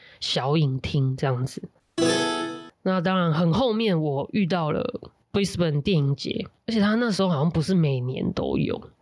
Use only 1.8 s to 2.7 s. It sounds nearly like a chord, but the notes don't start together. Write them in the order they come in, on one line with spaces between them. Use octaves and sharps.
E4 B3 G#4 A4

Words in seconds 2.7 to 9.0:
那当然很后面我遇到了 Brisbane 电影节，而且他那时候好像不是每年都有。